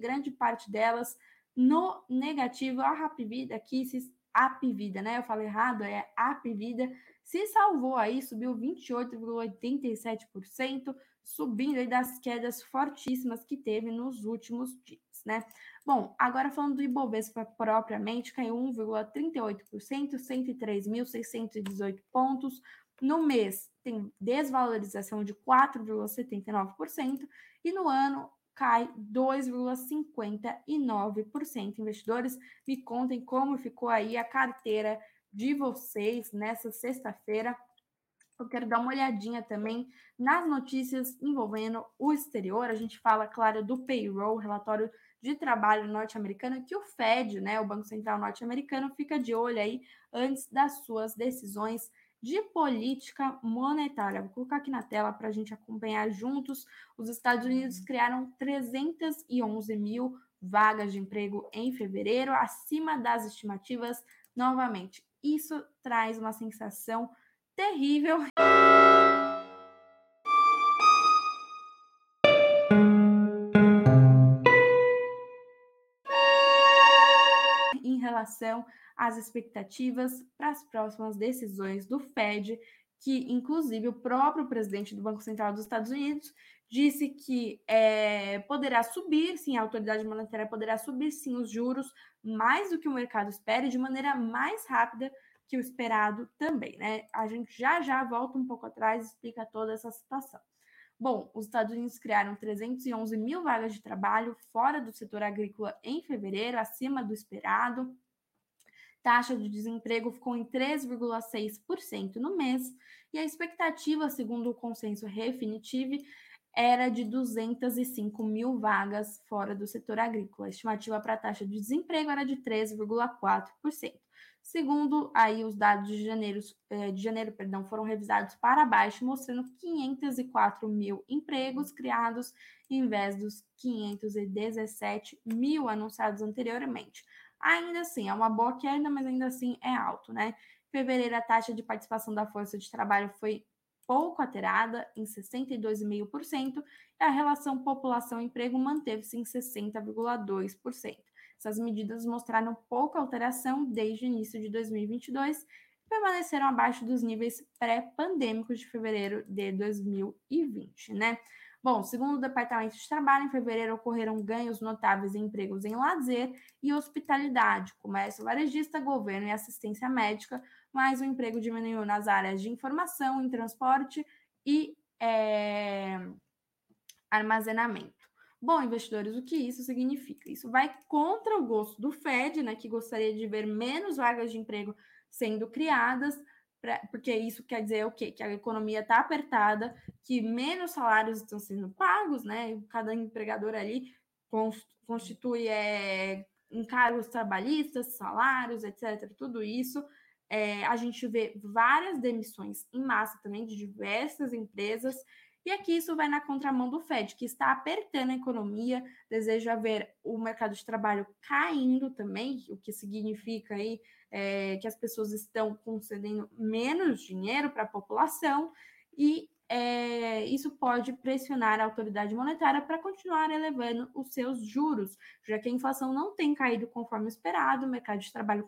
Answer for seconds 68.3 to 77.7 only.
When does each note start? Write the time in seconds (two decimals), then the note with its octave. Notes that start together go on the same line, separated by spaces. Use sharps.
68.38 F#2 G3 E5
70.27 D6
70.80 D#6
72.24 D5
72.71 G#3
73.55 G#3
73.86 C3
74.46 B4
76.09 C#5 A#5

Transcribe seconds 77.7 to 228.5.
em relação às expectativas para as próximas decisões do Fed, que inclusive o próprio presidente do Banco Central dos Estados Unidos disse que é, poderá subir, sim, a autoridade monetária poderá subir, sim, os juros mais do que o mercado espera de maneira mais rápida que o esperado também, né? A gente já já volta um pouco atrás e explica toda essa situação. Bom, os Estados Unidos criaram 311 mil vagas de trabalho fora do setor agrícola em fevereiro, acima do esperado. Taxa de desemprego ficou em 3,6% no mês, e a expectativa, segundo o consenso Refinitiv, era de 205 mil vagas fora do setor agrícola. A estimativa para a taxa de desemprego era de 13,4%. Segundo aí os dados de janeiro, eh, de janeiro perdão, foram revisados para baixo, mostrando 504 mil empregos criados em vez dos 517 mil anunciados anteriormente. Ainda assim, é uma boa queda, mas ainda assim é alto, né? Em fevereiro, a taxa de participação da força de trabalho foi pouco alterada, em 62,5%, e a relação população-emprego manteve-se em 60,2%. Essas medidas mostraram pouca alteração desde o início de 2022 e permaneceram abaixo dos níveis pré-pandêmicos de fevereiro de 2020, né? Bom, segundo o Departamento de Trabalho, em fevereiro ocorreram ganhos notáveis em empregos em lazer e hospitalidade, comércio varejista, governo e assistência médica, mas o emprego diminuiu nas áreas de informação, em transporte e é, armazenamento. Bom, investidores, o que isso significa? Isso vai contra o gosto do Fed, né, que gostaria de ver menos vagas de emprego sendo criadas, pra, porque isso quer dizer o quê? Que a economia está apertada, que menos salários estão sendo pagos, né? Cada empregador ali constitui é, encargos trabalhistas, salários, etc. Tudo isso. É, a gente vê várias demissões em massa também de diversas empresas. E aqui isso vai na contramão do Fed, que está apertando a economia, deseja ver o mercado de trabalho caindo também, o que significa aí é, que as pessoas estão concedendo menos dinheiro para a população, e é, isso pode pressionar a autoridade monetária para continuar elevando os seus juros, já que a inflação não tem caído conforme esperado, o mercado de trabalho